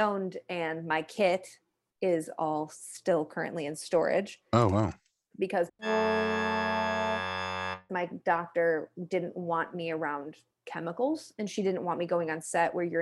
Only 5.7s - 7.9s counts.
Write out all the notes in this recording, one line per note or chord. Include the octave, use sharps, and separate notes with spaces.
F#2 A3 A5 G#6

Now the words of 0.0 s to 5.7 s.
owned and my kit is all still currently in storage Oh, wow. because